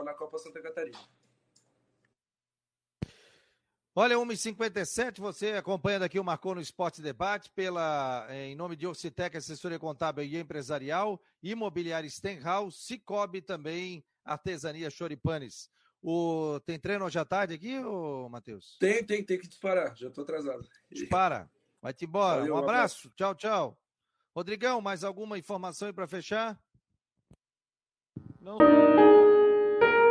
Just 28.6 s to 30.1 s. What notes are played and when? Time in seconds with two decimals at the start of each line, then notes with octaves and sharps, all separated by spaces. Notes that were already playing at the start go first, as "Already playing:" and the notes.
Already playing: D4 D#4 A#4
28.97 G#4
29.81 A#4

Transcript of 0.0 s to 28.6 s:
na Copa Santa Catarina. Olha, 1h57, você acompanhando aqui o Marcou no Esporte Debate pela, eh, em nome de Ocitec, assessoria contábil e empresarial, Imobiliária Stenhouse, Cicobi também, Artesania Choripanes. O, tem treino hoje à tarde aqui, ô, Matheus? Tem, tem, tem que disparar, já estou atrasado. Dispara, vai-te embora. Valeu, um abraço, um tchau, tchau. Rodrigão, mais alguma informação aí para fechar? Não